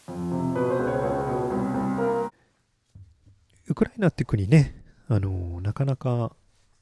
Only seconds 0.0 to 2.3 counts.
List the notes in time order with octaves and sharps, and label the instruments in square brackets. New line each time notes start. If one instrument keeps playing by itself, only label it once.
[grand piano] F2
C3
B2 B4
C5
C#2
C#5
C#2
B2
C2
C2
A#3 A#4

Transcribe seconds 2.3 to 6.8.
ウクライナって国ね、あのなかなか